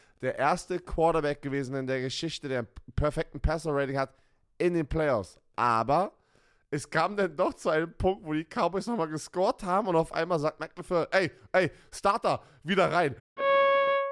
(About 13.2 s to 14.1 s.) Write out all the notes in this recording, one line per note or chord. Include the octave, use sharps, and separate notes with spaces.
C#5